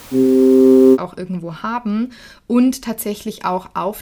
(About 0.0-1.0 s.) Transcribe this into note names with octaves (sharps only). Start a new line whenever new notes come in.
C3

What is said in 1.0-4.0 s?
auch irgendwo haben und tatsächlich auch auf